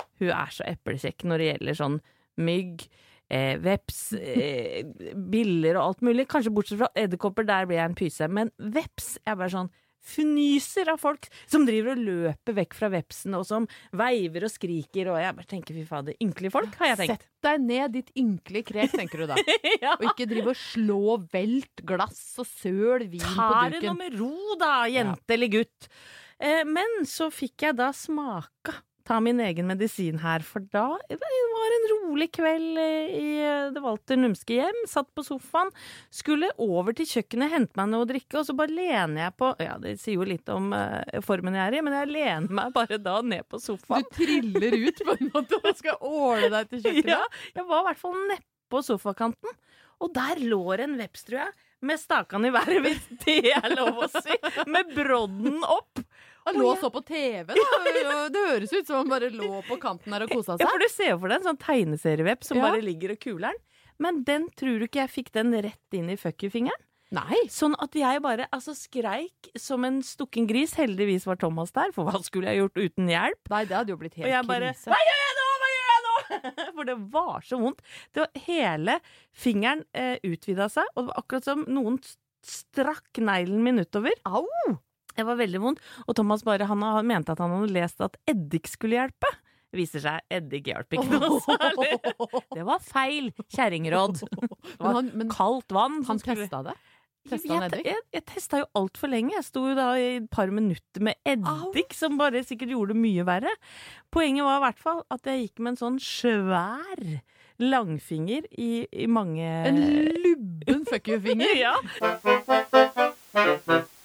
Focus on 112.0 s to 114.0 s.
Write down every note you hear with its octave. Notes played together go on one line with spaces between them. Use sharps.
F3 A3
G#3 B3
A3 C4
A3 C4
B3 D4
G#3
D3 F3
C3 E3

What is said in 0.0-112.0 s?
hun er så eplekjekk når det gjelder sånn mygg, eh, veps, eh, biller og alt mulig. Kanskje bortsett fra edderkopper, der blir jeg en pyse. Men veps, jeg er bare sånn fnyser av folk som driver og løper vekk fra vepsen, og som veiver og skriker, og jeg bare tenker fy fader, ynkelige folk, har jeg tenkt. Sett deg ned, ditt ynkelige krek, tenker du da. ja. Og ikke drive og slå velt glass og søl vin på Ta det nå med ro, da, jente eller gutt. Eh, men så fikk jeg da smaka ta min egen medisin her, for da det var en rolig kveld eh, i eh, det Walter Numske hjem. Satt på sofaen, skulle over til kjøkkenet, hente meg noe å drikke, og så bare lener jeg på Ja, det sier jo litt om uh, formen jeg er i, men jeg lener meg bare da ned på sofaen. Du triller ut på en måte og skal åle deg til kjøkkenet. Ja, jeg var i hvert fall nedpå sofakanten, og der lå en veps, tror jeg, med stakene i været, hvis det er lov å si, med brodden opp. Han lå og så på TV, da. Det høres ut som han bare lå på kanten her og kosa Ja, for du ser jo for deg en sånn tegneserieveps som Ja. bare ligger og kuler'n. Men den tror du ikke jeg fikk den rett inn i fucky-fingeren? Nei. Sånn at jeg bare altså skreik som en stukken gris. Heldigvis var Thomas der, for hva skulle jeg gjort uten hjelp? Nei, det hadde jo blitt helt Og jeg bare krise. Hva gjør jeg nå?! Hva gjør jeg nå?! For det var så vondt. Det var, hele fingeren eh, utvida seg, og det var akkurat som noen strakk neglen min utover. Au! Det var veldig vondt. Og Thomas bare, han mente at han hadde lest at eddik skulle hjelpe. Det viser seg eddik hjalp ikke noe særlig. Det var feil kjerringråd. Det Men var han, men kaldt vann. han testa det? Testa han jeg, eddik? jeg, jeg testa jo altfor lenge. Jeg sto jo da i et par minutter med eddik, som bare sikkert gjorde det mye verre. Poenget var i hvert fall at jeg gikk med en sånn svær langfinger i, i mange En lubben fuck you-finger. ja,